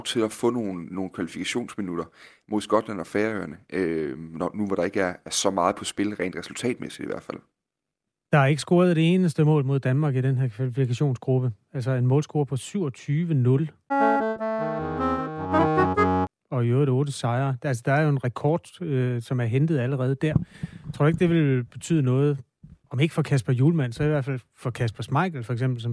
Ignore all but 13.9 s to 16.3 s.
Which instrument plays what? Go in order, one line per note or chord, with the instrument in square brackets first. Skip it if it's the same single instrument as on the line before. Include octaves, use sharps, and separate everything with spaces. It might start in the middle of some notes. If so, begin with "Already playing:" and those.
Already playing: [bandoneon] C#4
A3
A3
A3
D#3
E2
C4
D#3
F#2
D#4
D#3 E4
F#2 F#4
F#2 G#4